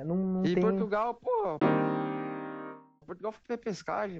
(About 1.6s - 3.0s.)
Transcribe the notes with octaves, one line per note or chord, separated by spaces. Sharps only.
D#3 G3 A#3 C4 D4 D#4